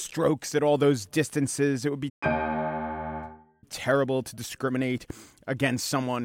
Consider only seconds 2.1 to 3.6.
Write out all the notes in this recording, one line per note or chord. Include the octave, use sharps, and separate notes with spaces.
D#2 D#5 G6 D7 D#7